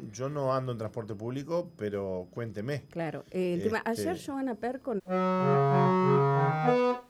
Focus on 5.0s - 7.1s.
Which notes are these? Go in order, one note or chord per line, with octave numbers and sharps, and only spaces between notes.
F#3
C#3
F#3
C#3
D#3
B3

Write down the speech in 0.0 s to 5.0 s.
yo no ando en transporte público, pero cuénteme. Claro, el tema. Este, ayer Joana Per con